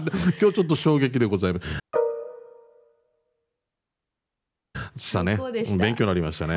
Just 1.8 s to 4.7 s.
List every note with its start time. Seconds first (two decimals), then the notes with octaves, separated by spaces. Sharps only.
1.93 A#4 B4 D5 D#5 D#6